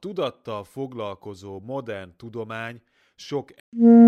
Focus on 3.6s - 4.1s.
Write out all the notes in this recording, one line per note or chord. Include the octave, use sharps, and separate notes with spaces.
A#3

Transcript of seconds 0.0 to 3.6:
tudattal foglalkozó modern tudomány sok